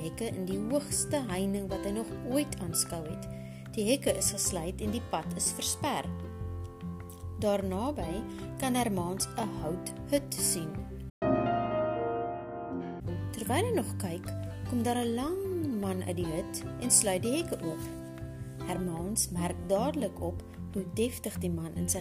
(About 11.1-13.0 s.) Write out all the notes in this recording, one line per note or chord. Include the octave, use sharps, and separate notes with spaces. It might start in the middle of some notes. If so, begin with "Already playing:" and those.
C2 A#2 G#3 C4 D#5
F5
D#5
A#4
F2 C3 F3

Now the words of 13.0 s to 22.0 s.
Terwyl hy nog kyk, kom daar 'n lang man uit die hut en sluit die hekke oop. Hermans merk dadelik op hoe deftig die man in sy